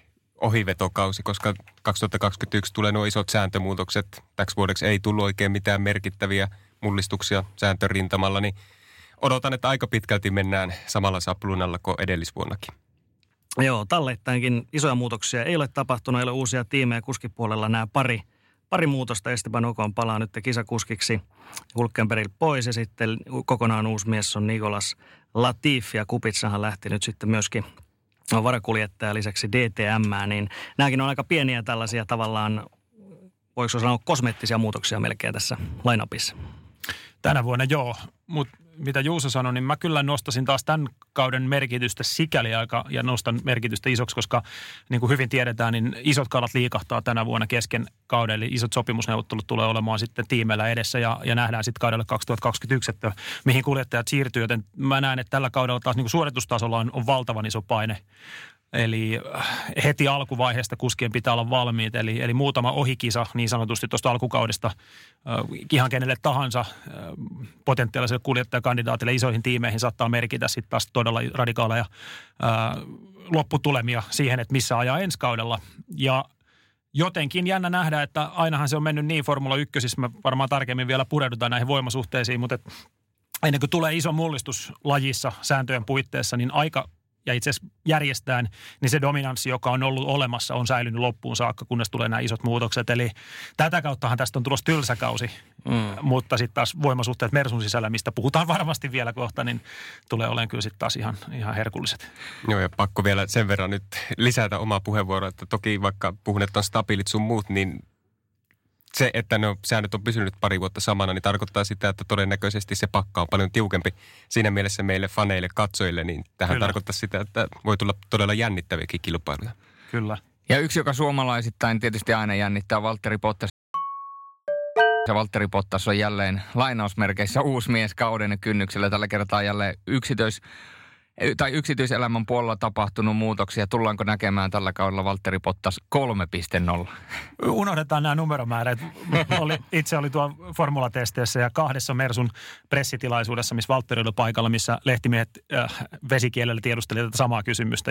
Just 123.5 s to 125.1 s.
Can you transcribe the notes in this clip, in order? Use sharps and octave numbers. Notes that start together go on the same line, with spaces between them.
C#6
D5
A4 F5 A#5 G6 F#7